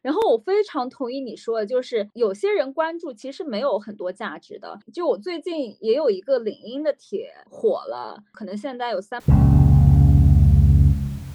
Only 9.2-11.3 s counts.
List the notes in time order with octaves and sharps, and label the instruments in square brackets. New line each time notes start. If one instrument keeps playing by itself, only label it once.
[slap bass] F1 C#2 A#2 C#3